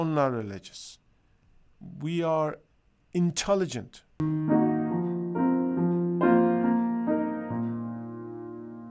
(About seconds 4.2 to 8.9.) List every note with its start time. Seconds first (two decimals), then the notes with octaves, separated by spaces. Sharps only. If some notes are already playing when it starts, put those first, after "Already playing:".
Already playing: D#3
4.48 A#3 D#4 F#4
4.91 F3
5.35 C4 F4 A#4
5.77 F3
6.21 A#3 F4 C5
6.64 A#3
7.07 D#4 A#4
7.50 A#2